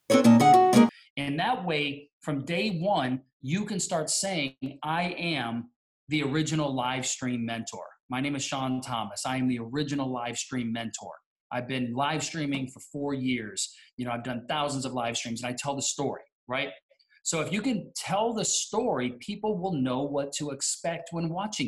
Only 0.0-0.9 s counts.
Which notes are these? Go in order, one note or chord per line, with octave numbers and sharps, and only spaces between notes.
C4 D4 A4 B4 C#5
A#2 A#3 D#4 A5
D3 G#4 F#5
F#4
G#3 A#3 C#4 D#4 G#4 A#4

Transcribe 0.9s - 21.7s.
And that way from day one you can start saying i am the original live stream mentor. My name is sean thomas. I am the original live stream mentor I've been live streaming for four years. You know, I've done thousands of live streams and I tell the story, right? So if you can tell the story, people will know what to expect when watching